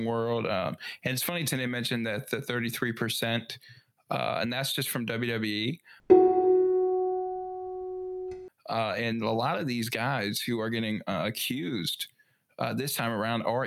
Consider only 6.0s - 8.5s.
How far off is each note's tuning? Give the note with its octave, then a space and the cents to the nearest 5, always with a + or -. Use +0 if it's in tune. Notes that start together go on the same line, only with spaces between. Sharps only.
F#4 +0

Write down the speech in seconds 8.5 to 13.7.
Uh, and a lot of these guys who are getting uh, accused this time around are